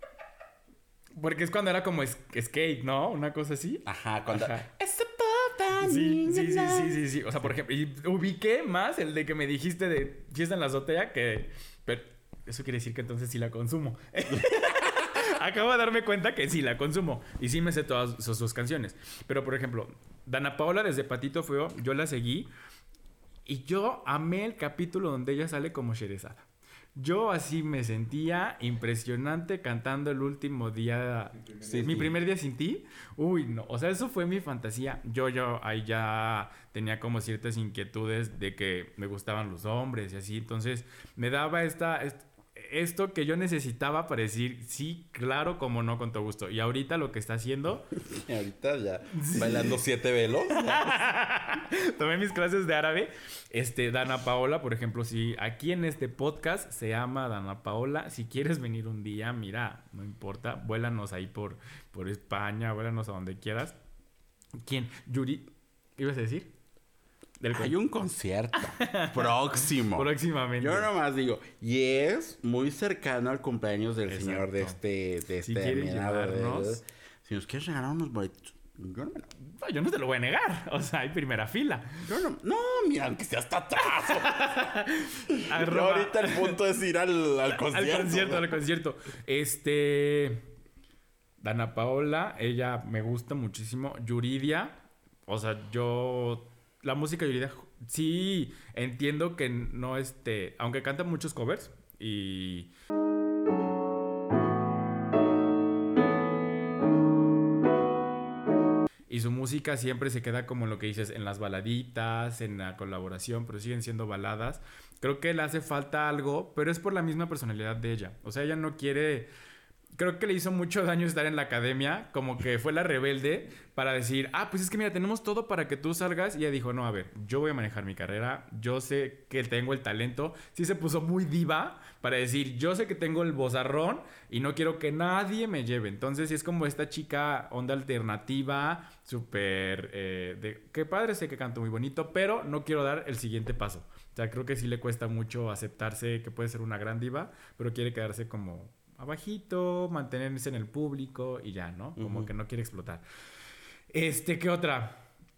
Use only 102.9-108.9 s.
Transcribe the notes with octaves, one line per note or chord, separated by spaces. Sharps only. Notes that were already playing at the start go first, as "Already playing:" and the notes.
Already playing: G#3 D#4 G#4 D#5
F#3 C#4 F#4 A4
A2 E3 B3 F#4
A3 D#4 F#4 C#5 E5
E3 B3 E4 A4 C#5
D#3 A3 C#4
B3 F#4 B4 E5
E3 A3 D#4 F#4 C#5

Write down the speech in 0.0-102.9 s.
Porque es cuando era como skate, ¿no? Una cosa así. Ajá, cuando... Ajá. Sí, sí, sí, sí, sí, sí. O sea, por ejemplo, y ubiqué más el de que me dijiste de fiesta en la azotea que. Pero eso quiere decir que entonces sí la consumo. Acabo de darme cuenta que sí la consumo. Y sí me sé todas sus, sus canciones. Pero, por ejemplo, Dana Paola desde Patito Feo, yo la seguí. Y yo amé el capítulo donde ella sale como Sherezada. Yo así me sentía impresionante cantando el último día. Sí, mi primer día sin ti. Uy, no. O sea, eso fue mi fantasía. Yo, yo ahí ya tenía como ciertas inquietudes de que me gustaban los hombres y así. Entonces, me daba esta. est- esto que yo necesitaba para decir sí, claro, como no, con todo gusto. Y ahorita lo que está haciendo, Y ahorita ya bailando siete velos. tomé mis clases de árabe. Este, Dana Paola, por ejemplo, si aquí en este podcast se llama Dana Paola, si quieres venir un día, mira, no importa, vuélanos ahí por, por España, vuélanos a donde quieras. ¿Quién? Yuri, ¿ibas a decir? Del Hay un concierto próximo. Próximamente. Yo nomás digo, y es muy cercano al cumpleaños del Exacto. señor de este, de Si este quieren amenado de- llevarnos. Si nos quieres regalar unos boletos. Yo no, me lo- No, yo no te lo voy a negar. O sea, hay primera fila. yo no, no, mira, aunque sea hasta atrás. Ahorita el punto es ir al, al concierto. Al concierto, al concierto. Este. Dana Paola, ella me gusta muchísimo. Yuridia, o sea, yo. La música de Yuridia, sí, entiendo que no este. Aunque canta muchos covers y.